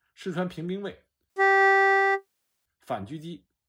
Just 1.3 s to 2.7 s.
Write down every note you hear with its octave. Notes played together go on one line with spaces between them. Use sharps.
G4